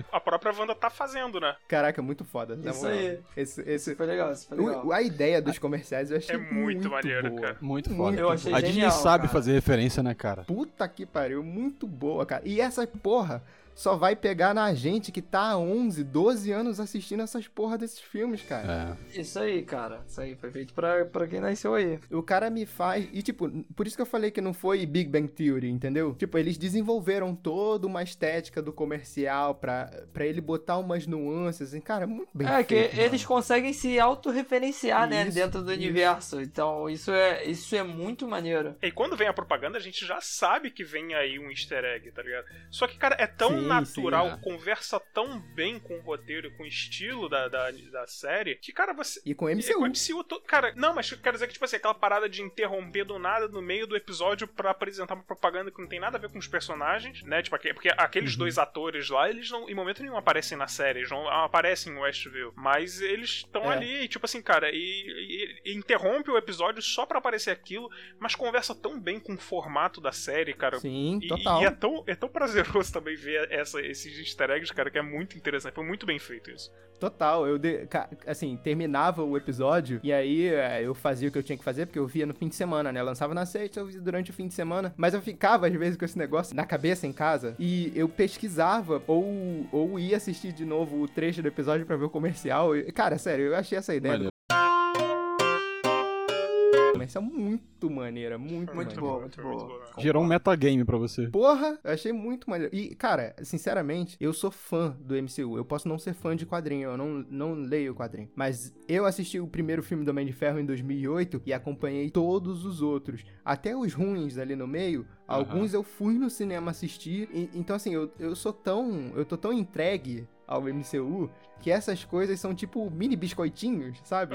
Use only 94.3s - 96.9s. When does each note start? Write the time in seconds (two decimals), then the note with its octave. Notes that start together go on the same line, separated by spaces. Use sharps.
94.50 F3 F4
94.95 C4
94.99 D#4
95.39 F3 G4
95.84 C4 D#4 G4
96.28 G3 G#4
96.73 C#4 F4